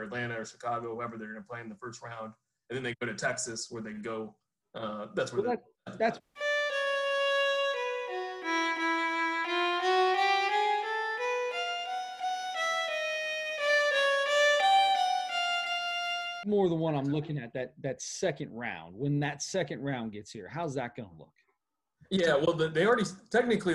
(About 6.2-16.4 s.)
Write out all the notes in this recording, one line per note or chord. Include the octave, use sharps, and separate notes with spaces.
D5
C#5
B4
F#4
E4
E4
F4
F#4
G4
G#4
A4
B4
F5
F#5
F#5
E5
D#5
D5
C#5
D5
G5
F#5
F5
F5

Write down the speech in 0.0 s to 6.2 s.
Atlanta or Chicago, whoever they're gonna play in the first round, and then they go to Texas where they go. Uh, that's where well, that, that's